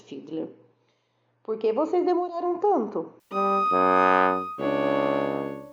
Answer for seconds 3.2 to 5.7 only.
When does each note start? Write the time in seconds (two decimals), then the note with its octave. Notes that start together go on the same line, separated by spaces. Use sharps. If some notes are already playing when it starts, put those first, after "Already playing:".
3.32 G3 D#6
3.72 F#2
4.59 C#2 D4 C#5